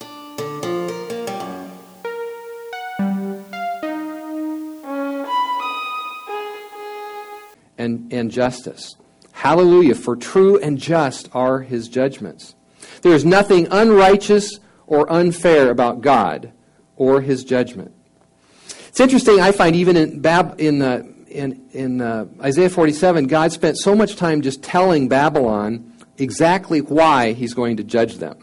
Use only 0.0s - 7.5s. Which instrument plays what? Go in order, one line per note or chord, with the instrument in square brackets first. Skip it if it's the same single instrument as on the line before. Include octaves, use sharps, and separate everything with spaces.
[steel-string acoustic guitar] D4
D3
F3
A#4
A#3
G3
F#2
[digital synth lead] A#4
F#5
G3
F5
D#4
[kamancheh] C#4
B5
D#6
G#4
G#4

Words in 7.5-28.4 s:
and, and justice. Hallelujah, for true and just are his judgments. There is nothing unrighteous or unfair about God or his judgment. It's interesting, I find, even in, Bab, in, uh, in, in uh, Isaiah 47, God spent so much time just telling Babylon exactly why he's going to judge them.